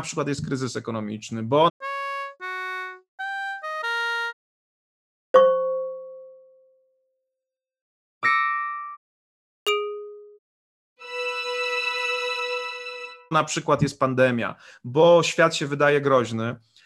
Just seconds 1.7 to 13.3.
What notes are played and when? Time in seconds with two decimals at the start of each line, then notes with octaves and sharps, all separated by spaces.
1.82 C#5
2.42 F#4
3.20 G5
3.63 D#5
3.83 A#4
5.34 C5 C#6
8.23 D6 E6 A#6 C#7
9.67 G#4 D#6 D7
11.02 B4 E6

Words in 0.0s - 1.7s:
przykład jest kryzys ekonomiczny, bo